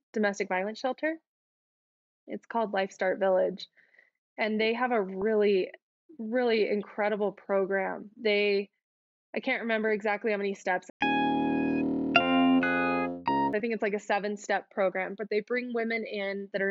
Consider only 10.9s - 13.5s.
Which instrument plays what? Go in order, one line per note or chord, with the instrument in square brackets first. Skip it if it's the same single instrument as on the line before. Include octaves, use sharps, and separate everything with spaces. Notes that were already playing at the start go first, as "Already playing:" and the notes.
[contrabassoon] D#1 [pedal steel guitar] G#5
[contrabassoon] F2 [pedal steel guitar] C4 F5
[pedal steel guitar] G#4 F#6
[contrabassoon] C#2 [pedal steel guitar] A#5